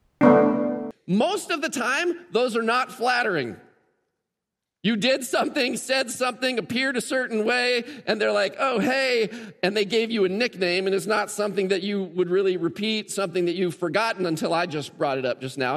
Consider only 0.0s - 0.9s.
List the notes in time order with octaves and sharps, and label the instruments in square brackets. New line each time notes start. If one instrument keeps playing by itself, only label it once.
[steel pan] A3 B3 D4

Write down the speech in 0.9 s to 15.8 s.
Most of the time, those are not flattering. You did something, said something, appeared a certain way, and they're like, oh, hey, and they gave you a nickname, and it's not something that you would really repeat, something that you've forgotten until I just brought it up just now.